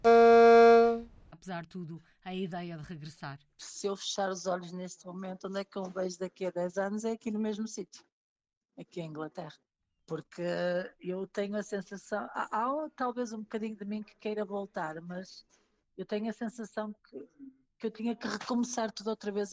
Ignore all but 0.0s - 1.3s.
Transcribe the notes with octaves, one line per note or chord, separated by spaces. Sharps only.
A#3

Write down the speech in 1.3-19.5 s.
apesar de tudo, a ideia de regressar? Se eu fechar os olhos neste momento, onde é que eu vejo daqui a 10 anos? É aqui no mesmo sítio, aqui em Inglaterra. Porque eu tenho a sensação, há, há, talvez um bocadinho de mim que queira voltar, mas eu tenho a sensação que, que eu tinha que recomeçar tudo outra vez